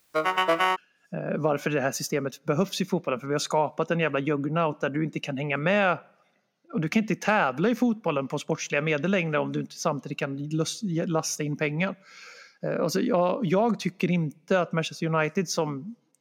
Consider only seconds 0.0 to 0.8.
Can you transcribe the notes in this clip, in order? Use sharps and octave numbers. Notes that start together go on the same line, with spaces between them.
D#3
F#3
F#3
E3
F#3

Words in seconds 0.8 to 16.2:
Eh, Varför det här systemet behövs i fotbollen. För vi har skapat en jävla juggernaut där du inte kan hänga med och du kan inte tävla i fotbollen på sportsliga medel längre om du inte samtidigt kan lasta in pengar. Eh, Alltså jag, jag tycker inte att Manchester United som